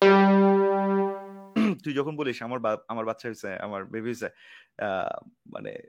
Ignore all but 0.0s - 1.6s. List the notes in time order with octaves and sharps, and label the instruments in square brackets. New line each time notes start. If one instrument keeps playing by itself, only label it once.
[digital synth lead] G3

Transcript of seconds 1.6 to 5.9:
তুই যখন বলিস আমার আমার বাচ্চা হয়েছে আমার বেবি হয়েছে মানে